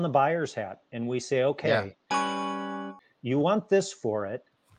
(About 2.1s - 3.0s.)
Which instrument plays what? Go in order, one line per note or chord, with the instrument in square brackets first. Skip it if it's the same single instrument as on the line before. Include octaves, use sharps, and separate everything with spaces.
[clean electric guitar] G3 C#4 B4 [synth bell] G#5 C#6